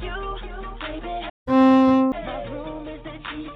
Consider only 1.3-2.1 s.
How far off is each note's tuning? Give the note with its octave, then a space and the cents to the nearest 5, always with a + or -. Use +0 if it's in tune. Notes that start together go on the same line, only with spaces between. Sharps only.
C4 +10